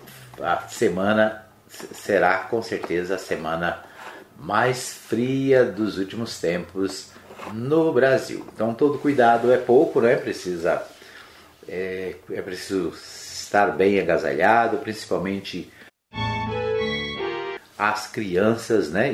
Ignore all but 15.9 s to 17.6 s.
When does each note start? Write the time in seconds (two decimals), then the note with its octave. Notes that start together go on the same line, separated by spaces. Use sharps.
16.15 A1 E2 G#3 A5 C#6
16.49 A4 B4 G#5
16.79 D2 C#6 B6
17.17 F4 G4 G#4 A#4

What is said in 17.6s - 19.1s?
as crianças, né?